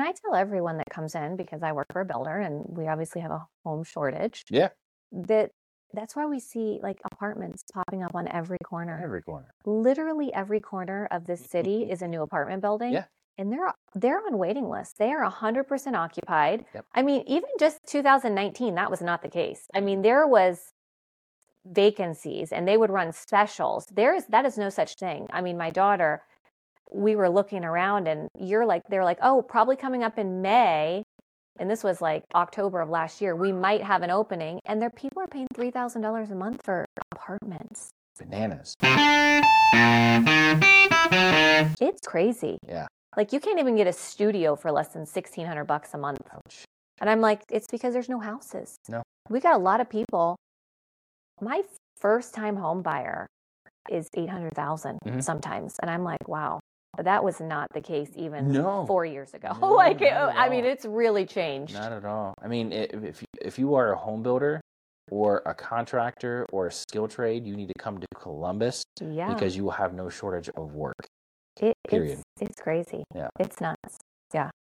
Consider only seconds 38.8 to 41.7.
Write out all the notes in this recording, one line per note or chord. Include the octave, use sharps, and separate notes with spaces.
C3
D4
A5
A#2
D#3
G4
E4
F#3
D#3